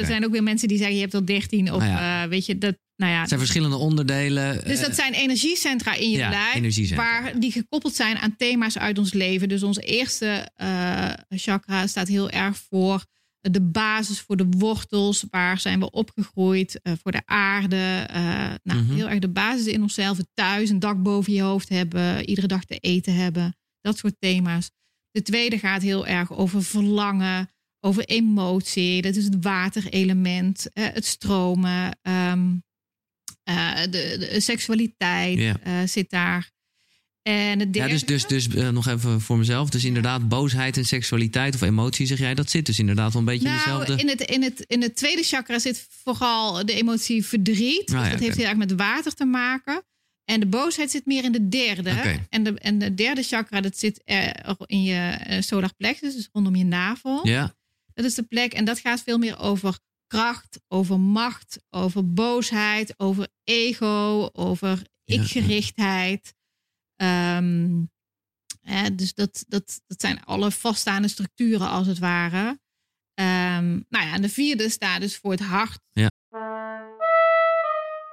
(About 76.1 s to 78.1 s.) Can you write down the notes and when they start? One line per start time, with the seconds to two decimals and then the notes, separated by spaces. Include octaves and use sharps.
76.34 A3
77.01 E5
77.63 D#5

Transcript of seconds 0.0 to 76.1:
er zijn ook weer mensen die zeggen je hebt er dertien. Of ah, ja. uh, weet je, dat. Nou ja, het zijn verschillende onderdelen. Dus dat zijn energiecentra in je ja, lijf, waar die gekoppeld zijn aan thema's uit ons leven. Dus ons eerste chakra staat heel erg voor de basis voor de wortels, waar zijn we opgegroeid, uh, voor de aarde. Uh, nou, Mhm. heel erg de basis in onszelf, het thuis, een dak boven je hoofd hebben, iedere dag te eten hebben, dat soort thema's. De tweede gaat heel erg over verlangen, over emotie, dat is het waterelement, uh, het stromen, um, de, de, seksualiteit zit daar. En het Ja, derde, dus, dus, dus eh, nog even voor mezelf. Dus inderdaad, boosheid en seksualiteit of emotie, zeg jij, dat zit dus inderdaad wel een beetje in Nou, dezelfde. in het, in, het, in het tweede chakra zit vooral de emotie verdriet. Dus Ah, ja, dat heeft heel erg met water te maken. En de boosheid zit meer in de derde. En, de, en de derde chakra, dat zit er in je eh, solar plexus, dus rondom je navel. Ja, Dat is de plek. En dat gaat veel meer over kracht, over macht, over boosheid, over ego, over Ja, ikgerichtheid. Ehm, hè, dus dat, dat, dat zijn alle vaststaande structuren als het ware. Ehm, nou ja, en de vierde staat dus voor het hart, Ja.